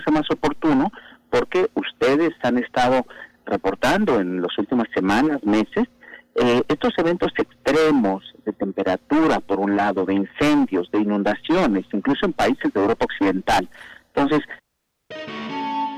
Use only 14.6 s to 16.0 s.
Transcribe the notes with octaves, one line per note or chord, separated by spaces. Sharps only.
D#4 D#5
A3 F#4
C#4 A5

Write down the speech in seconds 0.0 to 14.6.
ser más oportuno porque ustedes han estado reportando en las últimas semanas, meses, estos eventos extremos de temperatura, por un lado, de incendios, de inundaciones, incluso en países de Europa Occidental. Entonces,